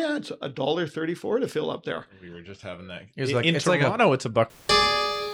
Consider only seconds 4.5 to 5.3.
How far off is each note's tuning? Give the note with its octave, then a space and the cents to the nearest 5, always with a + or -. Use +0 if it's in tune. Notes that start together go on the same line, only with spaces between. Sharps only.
G#4 +0 D5 +0